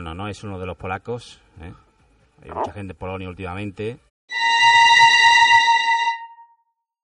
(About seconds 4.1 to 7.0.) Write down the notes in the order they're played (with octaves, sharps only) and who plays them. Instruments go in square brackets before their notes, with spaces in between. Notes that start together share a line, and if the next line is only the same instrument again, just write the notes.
[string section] A#5 B6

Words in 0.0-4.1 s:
no, no es uno de los polacos. ¿eh? Hay mucha gente en Polonia últimamente.